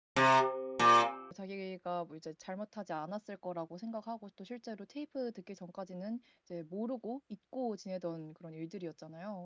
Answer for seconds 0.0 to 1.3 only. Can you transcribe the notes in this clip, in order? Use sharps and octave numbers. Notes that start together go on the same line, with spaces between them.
C3
A#2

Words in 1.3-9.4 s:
자기가 뭐 이제 잘못하지 않았을 거라고 생각하고 또 실제로 테이프 듣기 전까지는 이제 모르고 잊고 지내던 그런 일들이었잖아요.